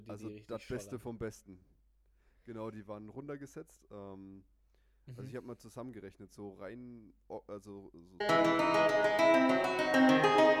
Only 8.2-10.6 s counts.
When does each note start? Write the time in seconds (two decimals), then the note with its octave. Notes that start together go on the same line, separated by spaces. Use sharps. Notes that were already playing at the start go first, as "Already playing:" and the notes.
Already playing: G#3
8.29 E3
8.44 E3
8.59 D#4
8.74 G#3
8.89 G#3
9.04 G#3
9.19 E4
9.34 C4
9.49 F#3
9.64 F#4
9.79 D#4
9.94 C4
10.09 D#3
10.23 G#4
10.38 D#4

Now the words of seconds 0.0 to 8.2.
die, also die das Beste schollern. vom Besten. Genau, die waren runtergesetzt. Ähm, Also Mhm. ich habe mal zusammengerechnet, so rein, also so,